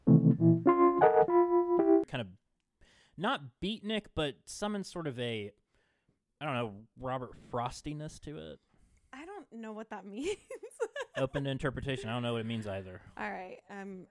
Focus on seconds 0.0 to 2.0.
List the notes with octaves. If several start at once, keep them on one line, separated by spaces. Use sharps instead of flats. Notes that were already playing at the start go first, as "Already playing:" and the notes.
C3 D#3 E3 A3 C4
A#2 E3 E4
C#4 F4 C6
A4 A#4 D#5 F#5 G#5
F4 B5
E4 G4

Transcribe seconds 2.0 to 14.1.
kind of not beatnik, but summon sort of a, I don't know, Robert Frostiness to it. I don't know what that means. Open to interpretation. I don't know what it means either. All right. Um,